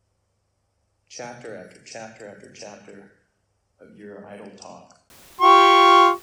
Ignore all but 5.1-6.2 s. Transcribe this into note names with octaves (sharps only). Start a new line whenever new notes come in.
F4 G4 C#6